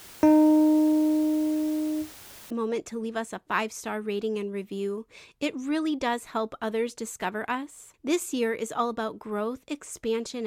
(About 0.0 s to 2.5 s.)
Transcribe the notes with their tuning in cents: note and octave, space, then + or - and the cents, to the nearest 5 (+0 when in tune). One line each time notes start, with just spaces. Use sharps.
D#4 -20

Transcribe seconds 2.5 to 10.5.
moment to leave us a five star rating and review. It really does help others discover us. This year is all about growth, expansion,